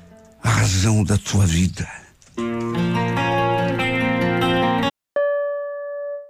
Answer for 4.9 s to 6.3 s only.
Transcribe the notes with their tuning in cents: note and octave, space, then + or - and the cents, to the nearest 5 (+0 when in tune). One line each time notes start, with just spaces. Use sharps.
D5 -35